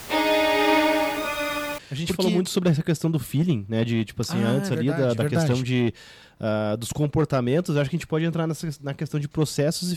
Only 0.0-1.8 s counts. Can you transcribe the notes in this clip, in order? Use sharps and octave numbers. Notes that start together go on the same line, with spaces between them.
D4 D#4 G#4
D4 D#6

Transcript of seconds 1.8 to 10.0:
A gente Porque... falou muito sobre essa questão do feeling, né, de tipo assim, ah, antes verdade, ali da, da questão de uh, dos comportamentos, acho que a gente pode entrar nessa, na questão de processos e